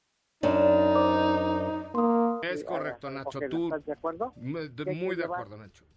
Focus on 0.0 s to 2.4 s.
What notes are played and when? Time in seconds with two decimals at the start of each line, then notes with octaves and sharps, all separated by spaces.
0.43 F#2 D4 D#4
0.95 C5 D5 D6
1.95 A#3 C6 D#6